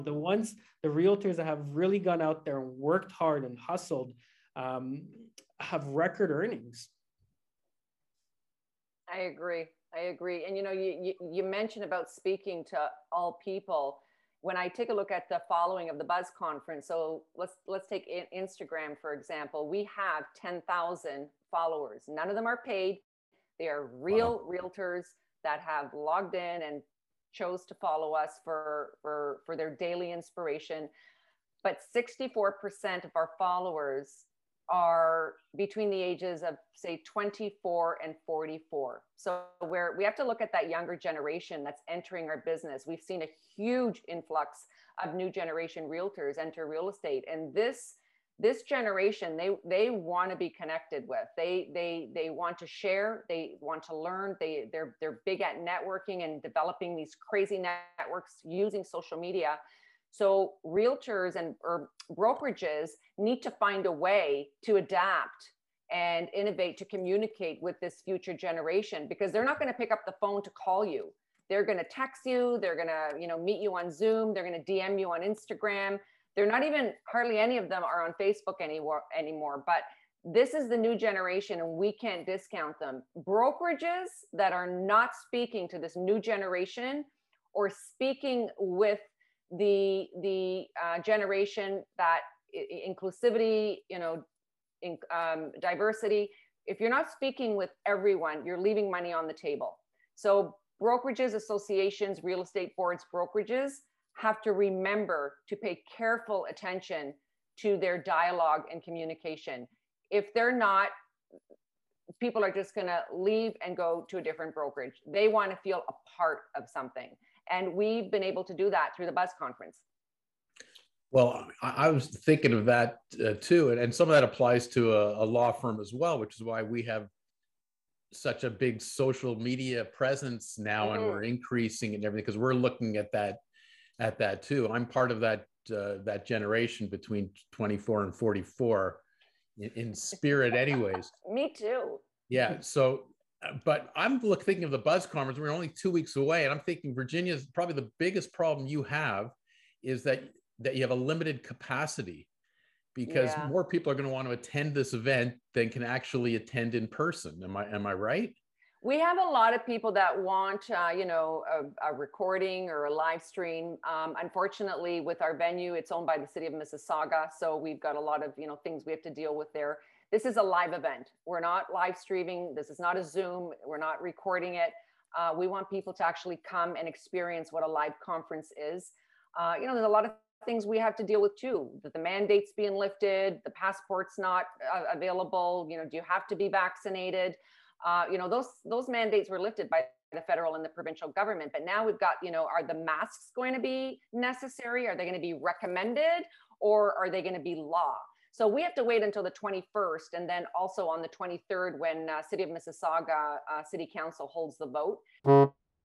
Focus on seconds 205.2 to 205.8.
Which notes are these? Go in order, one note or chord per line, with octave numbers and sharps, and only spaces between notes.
C#3